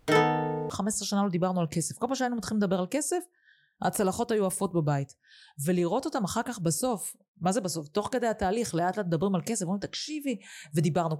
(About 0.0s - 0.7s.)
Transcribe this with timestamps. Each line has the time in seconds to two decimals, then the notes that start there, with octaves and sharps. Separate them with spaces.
0.08 D#3
0.11 A4
0.15 B3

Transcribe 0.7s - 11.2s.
15 שנה לא דיברנו על כסף. כל פעם שהיינו מתחילים לדבר על כסף, הצלחות היו עפות בבית. ולראות אותם אחר כך בסוף, מה זה בסוף? תוך כדי התהליך, לאט לאט מדברים על כסף, אומרים תקשיבי, ודיברנו